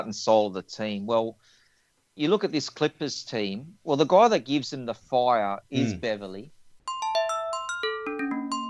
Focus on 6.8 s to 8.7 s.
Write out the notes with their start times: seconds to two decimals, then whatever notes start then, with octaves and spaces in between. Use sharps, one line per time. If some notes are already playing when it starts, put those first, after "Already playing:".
6.88 C6
7.02 A5
7.15 E5
7.29 E6
7.53 C6
7.69 F6
7.83 A4
8.07 D4
8.19 C#4
8.31 A#3
8.52 C6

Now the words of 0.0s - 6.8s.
and soul of the team. Well, you look at this Clippers team. Well, the guy that gives them the fire is Mm. Beverley,